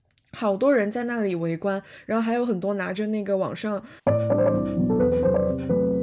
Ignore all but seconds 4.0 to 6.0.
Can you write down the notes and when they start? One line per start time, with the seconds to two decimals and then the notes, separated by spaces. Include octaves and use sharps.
4.06 A2 D5
4.30 G3 D4 D5
4.38 C5
4.46 D5
4.53 C2
4.77 B2 F#3
4.90 A4
4.99 E2 B4
5.12 B4
5.23 C3 F#3 B3 C5
5.34 D5
5.47 C3
5.69 F#3 A3 C4 B4